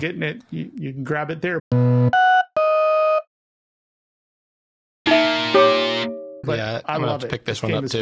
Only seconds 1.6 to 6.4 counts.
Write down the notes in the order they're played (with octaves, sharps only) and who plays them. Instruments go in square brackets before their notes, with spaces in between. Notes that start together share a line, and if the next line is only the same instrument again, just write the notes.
[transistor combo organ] B2
F#5
D#5
[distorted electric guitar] A#2 [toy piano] D#4 E5
[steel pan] G4 [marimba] C#5